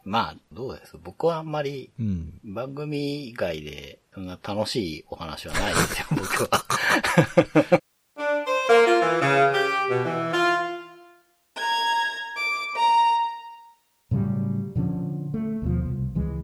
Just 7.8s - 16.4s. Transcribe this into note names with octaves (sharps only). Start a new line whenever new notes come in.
D4
C5
A#3
F4
E3
C#3
G4
B2
E3
F4
A#5 G#6
D6
A#5
A2 C#3 F#3 G3
A#2 D3 F3 C#4
A3
D#2 B2 F3
C2
C#2 E3 G#3